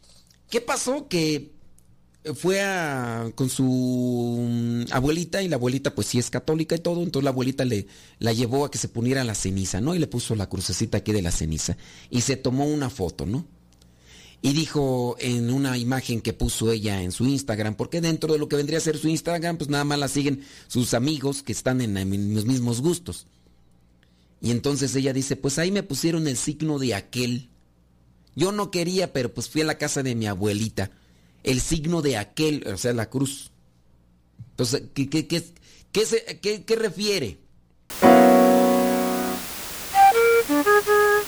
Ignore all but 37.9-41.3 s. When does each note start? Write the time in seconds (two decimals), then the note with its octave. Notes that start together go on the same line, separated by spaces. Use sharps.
38.02 F#3 A#3 B3 C#4 E4 F5
39.95 G5
40.14 A#4
40.48 D4
40.65 G#4
40.87 G#4